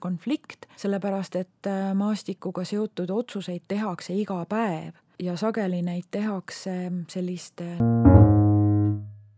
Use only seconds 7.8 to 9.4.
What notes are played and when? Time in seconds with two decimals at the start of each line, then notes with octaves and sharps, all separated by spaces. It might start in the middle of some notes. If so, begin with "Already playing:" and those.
Already playing: A#2
8.05 F#2
8.14 G#2